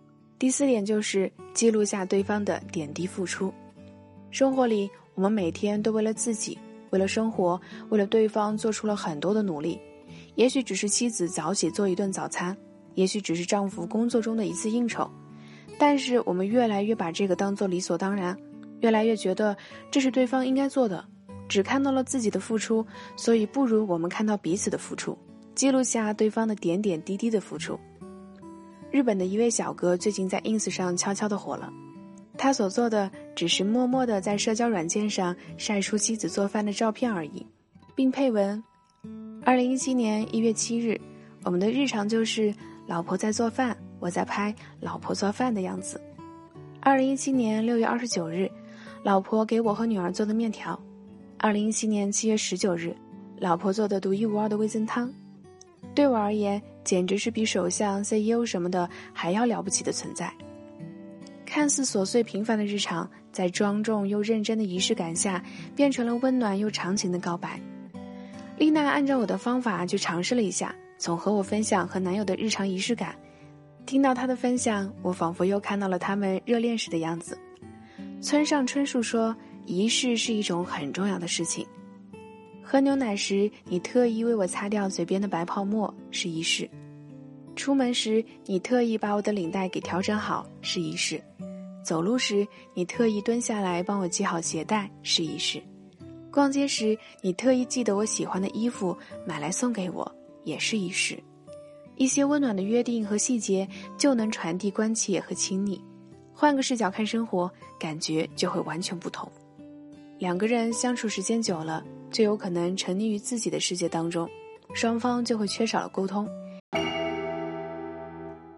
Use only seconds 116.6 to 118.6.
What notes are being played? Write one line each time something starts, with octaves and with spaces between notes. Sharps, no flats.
E2 G4 E5 C#7 F7